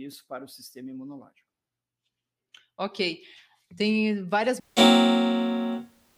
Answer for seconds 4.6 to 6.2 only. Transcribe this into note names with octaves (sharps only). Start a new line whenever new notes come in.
F#3 A#3 C4 E4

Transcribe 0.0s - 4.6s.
isso para o sistema imunológico. Ok. Tem várias